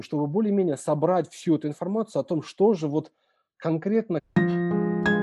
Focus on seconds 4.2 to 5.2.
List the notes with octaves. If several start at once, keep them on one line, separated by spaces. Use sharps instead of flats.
F3 A#6
G#3
G#3 G#6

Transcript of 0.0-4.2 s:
чтобы более-менее собрать всю эту информацию о том, что же вот конкретно,